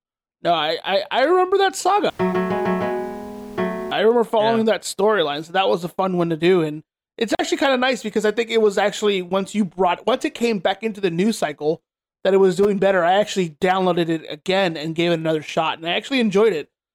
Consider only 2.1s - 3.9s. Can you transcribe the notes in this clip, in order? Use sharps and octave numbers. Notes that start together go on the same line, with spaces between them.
F#3 A3
F#3 A3
G#3 B3
F#3 A3
G#3 B3
F#3 A3